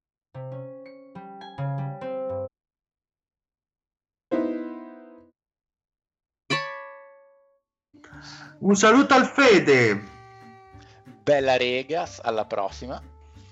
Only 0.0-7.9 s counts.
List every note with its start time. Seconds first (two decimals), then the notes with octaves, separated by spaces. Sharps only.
0.34 C3
0.52 C#4
0.86 C#7
1.15 G3
1.41 G#5
1.58 C#3
1.78 G3
2.01 C4
2.29 G2
4.31 B3 D#4 E4 C5
6.50 C#5 A5 B5 D6